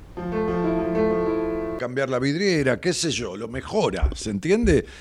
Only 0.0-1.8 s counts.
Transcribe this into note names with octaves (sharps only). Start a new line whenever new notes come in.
F3
A3
F3
E4
F3
A3
F3
E4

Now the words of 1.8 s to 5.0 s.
cambiar la vidriera, qué sé yo, lo mejora, ¿se entiende?